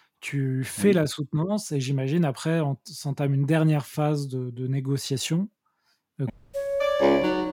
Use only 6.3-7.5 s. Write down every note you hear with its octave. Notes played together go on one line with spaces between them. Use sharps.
C#5
D5
C#2
F#3 D#4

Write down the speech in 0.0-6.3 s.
Tu fais oui. la soutenance et j'imagine après on s'entame une dernière phase de, de négociation oui.